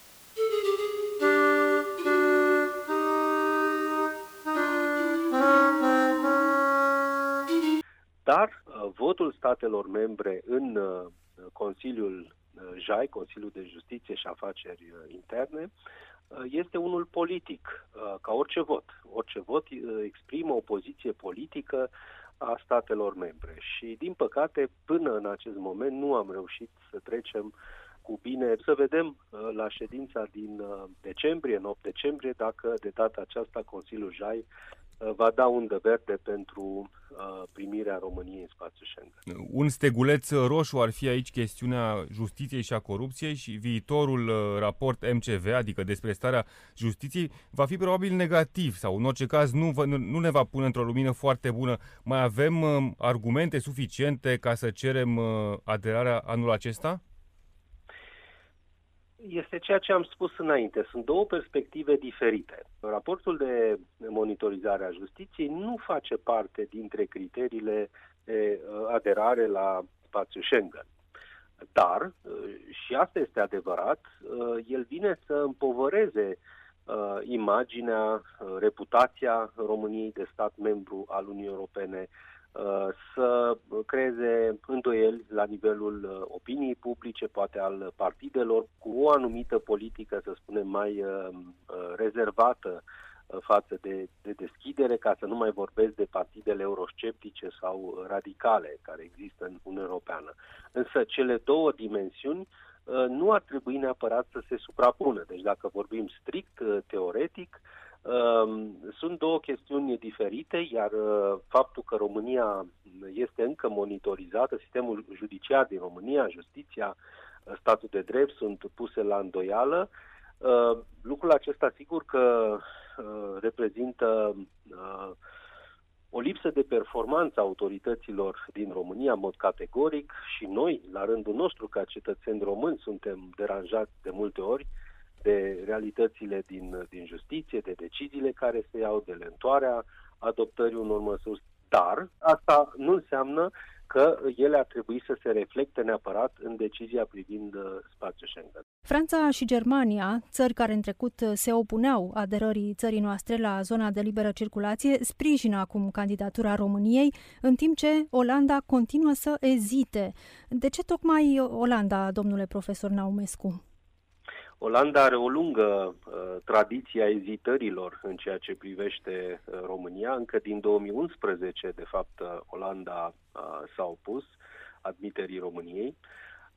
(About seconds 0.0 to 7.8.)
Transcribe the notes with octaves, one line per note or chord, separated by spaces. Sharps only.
A4
G#4
G4
G#4
D4 G4
F4
D4 F#4
D#4 G4
D#4
D4 F4
E4
C4
C#4 D#4
C4
C#4
E4
D#4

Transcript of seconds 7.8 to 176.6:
dar votul statelor membre în Consiliul JAI, Consiliul de Justiție și Afaceri Interne, Uh, este unul politic, uh, ca orice vot. Orice vot uh, exprimă o poziție politică a statelor membre și, din păcate, până în acest moment nu am reușit să trecem cu bine, să vedem la ședința din decembrie, în 8 decembrie, dacă de data aceasta Consiliul JAI Uh, va da undă verde pentru uh, primirea României în spațiul Schengen. Un steguleț roșu ar fi aici chestiunea justiției și a corupției și viitorul uh, raport MCV, adică despre starea justiției, va fi probabil negativ sau în orice caz nu, nu ne va pune într-o lumină foarte bună. Mai avem argumente suficiente ca să cerem aderarea anul acesta? Este ceea ce am spus înainte. Sunt două perspective diferite. Raportul de monitorizare a justiției nu face parte dintre criteriile de uh, aderare la spațiul Schengen. Dar, uh, și asta este adevărat, uh, el vine să împovăreze imaginea, reputația României de stat membru al Uniunii Europene, Uh, să creeze îndoieli la nivelul uh, opiniei publice, poate al partidelor, cu o anumită politică, să spunem, mai uh, rezervată față de, de deschidere, ca să nu mai vorbesc de partidele eurosceptice sau radicale care există în Uniunea Europeană. Însă cele două dimensiuni nu ar trebui neapărat să se suprapună. Deci dacă vorbim strict teoretic, Ehm, sunt două chestiuni diferite, iar uh, faptul că România este încă monitorizată, sistemul judiciar din România, justiția, uh, statul de drept sunt puse la îndoială. Uh, lucrul acesta sigur că reprezintă o lipsă de performanță a autorităților din România, în mod categoric, și noi, la rândul nostru, ca cetățeni români, suntem deranjați de multe ori de realitățile din, din justiție, de deciziile care se iau, de lentoarea adoptării unor măsuri, dar asta nu înseamnă că ele ar trebui să se reflecte neapărat în decizia privind uh, spațiul Schengen. Franța și Germania, țări care în trecut se opuneau aderării țării noastre la zona de liberă circulație, sprijină acum candidatura României, în timp ce Olanda continuă să ezite. De ce tocmai Olanda, domnule profesor Naumescu? Olanda are o lungă uh, tradiție a ezitărilor în ceea ce privește uh, România. Încă din 2011, de fapt, uh, Olanda uh, s-a opus admiterii României.